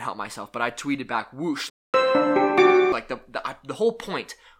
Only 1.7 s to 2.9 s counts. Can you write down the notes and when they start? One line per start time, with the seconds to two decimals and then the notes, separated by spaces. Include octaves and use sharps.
1.94 C5 E6
2.15 D4
2.36 G4
2.58 F#4 D6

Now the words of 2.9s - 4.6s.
like the the, the whole point